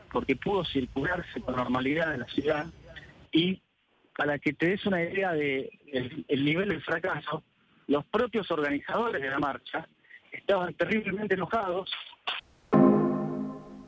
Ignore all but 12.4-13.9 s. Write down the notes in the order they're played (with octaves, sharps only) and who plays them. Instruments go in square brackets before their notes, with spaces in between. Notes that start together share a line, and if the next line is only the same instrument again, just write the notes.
[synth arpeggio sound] D#3 G#3 C4 F4 G#4